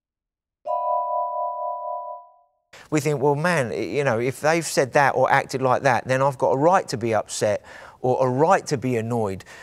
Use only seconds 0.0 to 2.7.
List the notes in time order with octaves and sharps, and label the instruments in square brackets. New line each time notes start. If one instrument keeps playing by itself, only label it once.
[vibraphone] D5 D#5 F5 F#5 B5